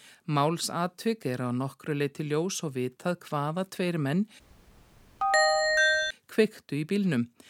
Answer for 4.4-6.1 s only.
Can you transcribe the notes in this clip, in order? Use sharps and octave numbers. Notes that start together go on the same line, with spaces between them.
G5 D#6
D#5 A#6
G6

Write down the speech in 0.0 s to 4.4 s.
Máls atvik er á nokkru leiti ljós og vitað hvaða tveir menn